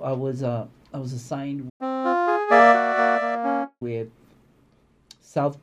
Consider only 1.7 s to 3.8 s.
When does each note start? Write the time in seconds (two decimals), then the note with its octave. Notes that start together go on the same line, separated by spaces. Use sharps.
1.81 C4
2.05 F4
2.27 G#4
2.51 A#3 D5 E5
2.74 F#4
2.97 A#3
3.21 A#3
3.44 C#4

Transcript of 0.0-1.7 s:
I was uh, I was assigned